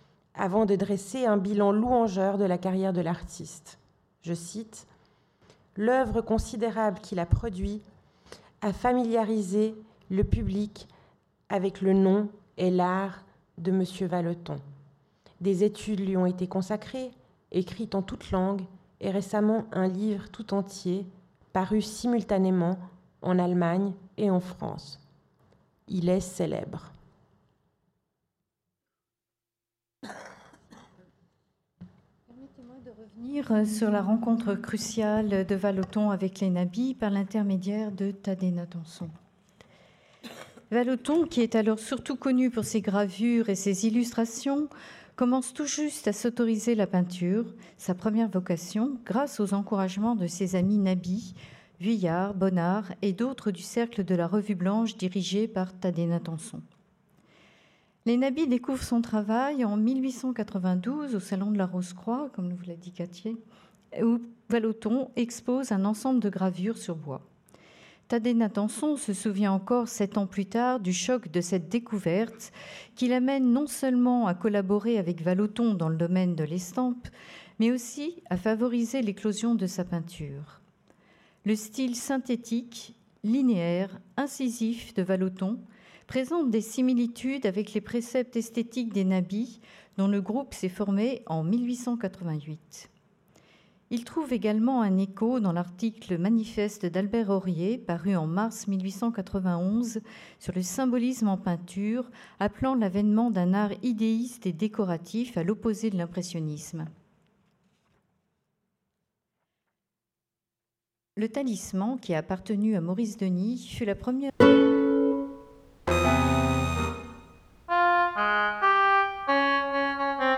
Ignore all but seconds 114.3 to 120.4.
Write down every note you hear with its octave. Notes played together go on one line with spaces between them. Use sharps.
C#4 A4 B4
E2 E3 F3 C5 D#6
C3 B3 E5 G#5
G2 A#3
F4
G#3
G4
C#4
C#4
C#4
C4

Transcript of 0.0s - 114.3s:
avant de dresser un bilan louangeur de la carrière de l'artiste. Je cite L'œuvre considérable qu'il a produit a familiarisé le public avec le nom et l'art de M. Valeton. Des études lui ont été consacrées, écrites en toutes langues, et récemment un livre tout entier paru simultanément en Allemagne et en France. Il est célèbre. Permettez-moi de revenir sur la rencontre cruciale de Valoton avec les nabis par l'intermédiaire de Tadé Natanson. Valoton, qui est alors surtout connu pour ses gravures et ses illustrations, commence tout juste à s'autoriser la peinture, sa première vocation, grâce aux encouragements de ses amis Nabi, Vuillard, Bonnard et d'autres du cercle de la Revue Blanche dirigé par Tadé Natanson. Les Nabis découvrent son travail en 1892 au Salon de la Rose-Croix, comme vous l'a dit Cathier, où Valoton expose un ensemble de gravures sur bois. Tadé Natanson se souvient encore sept ans plus tard du choc de cette découverte qui l'amène non seulement à collaborer avec Valoton dans le domaine de l'estampe, mais aussi à favoriser l'éclosion de sa peinture. Le style synthétique, linéaire, incisif de Valoton présente des similitudes avec les préceptes esthétiques des nabis dont le groupe s'est formé en 1888. Il trouve également un écho dans l'article manifeste d'Albert Aurier, paru en mars 1891, sur le symbolisme en peinture, appelant l'avènement d'un art idéiste et décoratif à l'opposé de l'impressionnisme. Le talisman, qui a appartenu à Maurice Denis, fut, le